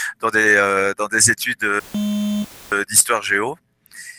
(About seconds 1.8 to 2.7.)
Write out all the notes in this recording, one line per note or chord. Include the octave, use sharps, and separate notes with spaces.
G#3